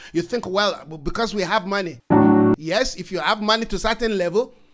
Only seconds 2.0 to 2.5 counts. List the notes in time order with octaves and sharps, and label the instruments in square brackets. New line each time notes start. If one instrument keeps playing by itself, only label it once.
[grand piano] A2 F#3 D4 F#4